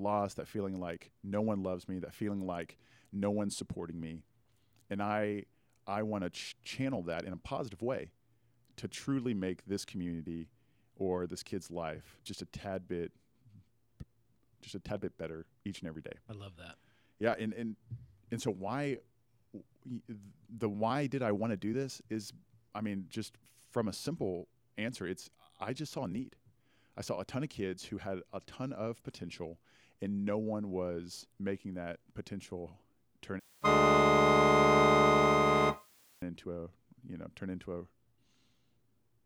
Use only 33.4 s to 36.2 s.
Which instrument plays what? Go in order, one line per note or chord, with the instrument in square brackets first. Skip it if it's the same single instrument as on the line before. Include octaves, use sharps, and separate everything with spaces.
[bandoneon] D2 D3 G#3 C6 D#6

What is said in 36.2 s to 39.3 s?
into a you know turn into a